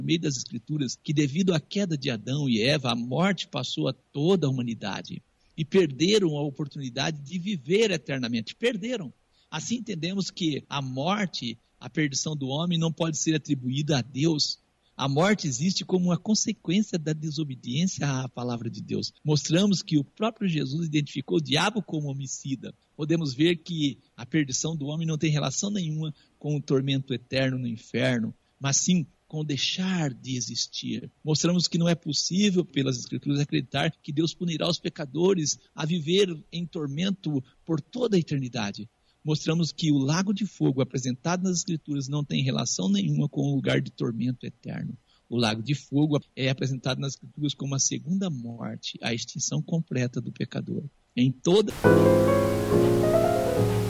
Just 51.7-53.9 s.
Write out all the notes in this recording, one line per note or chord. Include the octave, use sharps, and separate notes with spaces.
G#2 E3 G#3 C4 F4 B4
C5
C#5
A#2 F3 G#3 C#4 F4
D#5
E5
F5
C5
B4
A1 A2 F#3 G#4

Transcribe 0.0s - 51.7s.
meio das escrituras que devido à queda de Adão e Eva, a morte passou a toda a humanidade e perderam a oportunidade de viver eternamente. Perderam. Assim entendemos que a morte, a perdição do homem não pode ser atribuída a Deus. A morte existe como uma consequência da desobediência à palavra de Deus. Mostramos que o próprio Jesus identificou o diabo como homicida. Podemos ver que a perdição do homem não tem relação nenhuma com o tormento eterno no inferno, mas sim com deixar de existir. Mostramos que não é possível, pelas Escrituras, acreditar que Deus punirá os pecadores a viver em tormento por toda a eternidade mostramos que o lago de fogo apresentado nas Escrituras não tem relação nenhuma com o lugar de tormento eterno. O lago de fogo é apresentado nas Escrituras como a segunda morte, a extinção completa do pecador. Em toda